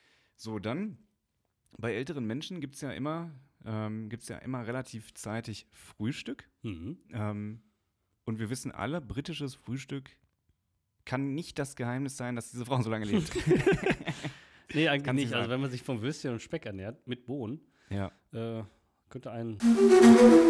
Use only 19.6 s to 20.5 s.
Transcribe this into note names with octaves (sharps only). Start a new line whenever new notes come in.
A#3
G4
F#4
A#3
B4
E4